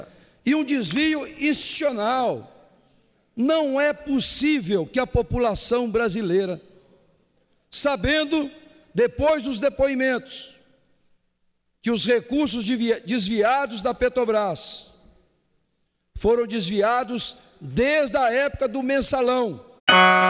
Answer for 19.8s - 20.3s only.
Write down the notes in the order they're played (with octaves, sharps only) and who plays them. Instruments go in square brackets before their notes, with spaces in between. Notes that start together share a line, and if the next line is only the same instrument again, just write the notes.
[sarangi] F#3 [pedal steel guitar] D#5 F#5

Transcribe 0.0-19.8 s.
E um desvio institucional. Não é possível que a população brasileira, sabendo, depois dos depoimentos, que os recursos desviados da Petrobras foram desviados desde a época do mensalão.